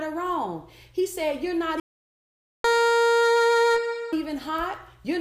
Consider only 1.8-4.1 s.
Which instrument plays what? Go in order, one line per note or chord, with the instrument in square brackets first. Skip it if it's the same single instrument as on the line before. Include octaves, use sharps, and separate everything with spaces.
[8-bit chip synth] A#4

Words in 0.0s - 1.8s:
or wrong. He said, You're not